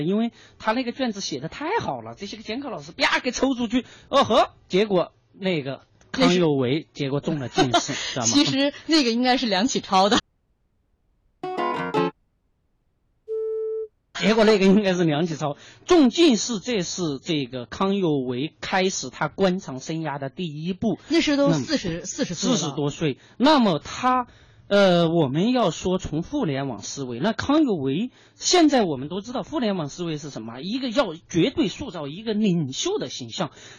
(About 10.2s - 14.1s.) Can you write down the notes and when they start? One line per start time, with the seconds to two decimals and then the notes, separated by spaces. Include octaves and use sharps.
11.43 F#4
11.57 G#3 B3 F4
11.74 F2 A#2 A#4
11.94 F3 C#4 A4
13.28 A4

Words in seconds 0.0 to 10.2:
因为他那个卷子写的太好了，这些个监考老师啪给抽出去，哦呵，结果那个康有为，结果中了进士，知道吗？其实那个应该是梁启超的。